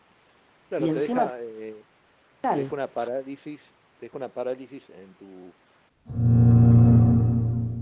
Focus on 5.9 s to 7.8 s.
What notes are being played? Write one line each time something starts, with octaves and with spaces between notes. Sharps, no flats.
F1 A#2